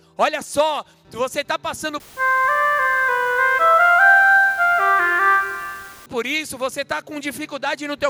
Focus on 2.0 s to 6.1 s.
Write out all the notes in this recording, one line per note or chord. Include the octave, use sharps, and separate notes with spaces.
C5
D5
C5
B4
C5
E5
F5
G5
F5
G4
F4
G4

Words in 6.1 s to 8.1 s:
por isso, você está com dificuldade no teu